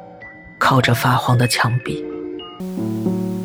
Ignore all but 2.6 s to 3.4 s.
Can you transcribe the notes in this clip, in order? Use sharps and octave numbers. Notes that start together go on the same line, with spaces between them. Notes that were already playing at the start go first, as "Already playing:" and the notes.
Already playing: F#3
A2
F#3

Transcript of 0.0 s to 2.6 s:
靠着发黄的墙壁，